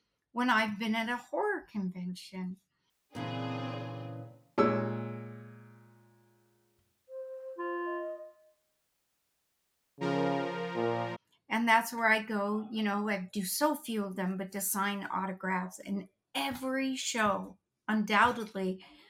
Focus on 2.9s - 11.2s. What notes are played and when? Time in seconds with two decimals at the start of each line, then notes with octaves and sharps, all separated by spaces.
3.15 A#2 C#3 E3 C4 D4 G#4
4.58 A#2 G#3 C#5 E6
7.09 C5
7.59 F4
7.86 D#5
10.01 C#3 F3 A#4
10.76 A#2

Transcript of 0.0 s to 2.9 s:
when i've been at a horror convention